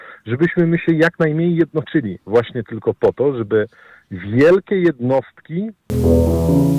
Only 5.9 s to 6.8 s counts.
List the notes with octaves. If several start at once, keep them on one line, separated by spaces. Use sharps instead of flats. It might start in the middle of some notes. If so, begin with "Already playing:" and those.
Already playing: E1
E2
E3
C#3